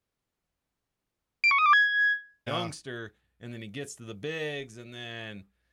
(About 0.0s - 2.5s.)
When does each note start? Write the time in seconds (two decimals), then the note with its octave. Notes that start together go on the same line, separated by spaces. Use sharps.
1.44 D7
1.51 C#6
1.58 D#6
1.66 D6
1.73 G#6